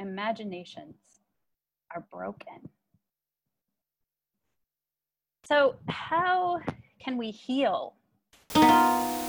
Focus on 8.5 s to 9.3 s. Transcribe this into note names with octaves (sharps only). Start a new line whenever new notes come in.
D#4
B3
F4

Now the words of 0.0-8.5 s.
imaginations are broken. So, how can we heal